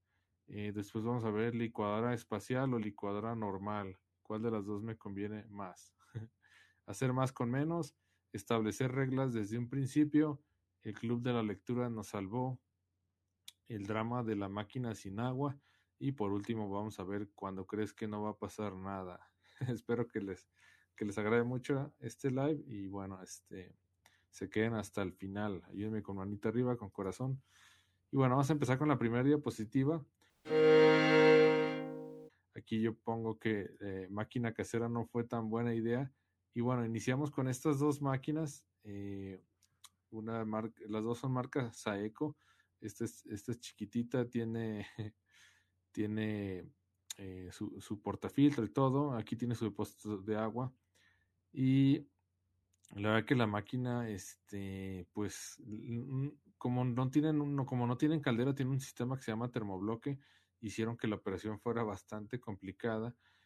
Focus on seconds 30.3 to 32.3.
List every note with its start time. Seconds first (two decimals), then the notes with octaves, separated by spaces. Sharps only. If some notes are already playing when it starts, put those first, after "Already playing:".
30.49 D#3 C4 A#4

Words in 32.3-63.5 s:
Aquí yo pongo que eh, máquina casera no fue tan buena idea. Y bueno, iniciamos con estas dos máquinas. Eh, una marca, las dos son marcas Saeco. Esta es, esta es chiquitita, tiene, tiene eh, su, su, portafiltro y todo. Aquí tiene su depósito de agua. Y la verdad que la máquina, este, pues, como no tienen, como no tienen caldera, tiene un sistema que se llama termobloque hicieron que la operación fuera bastante complicada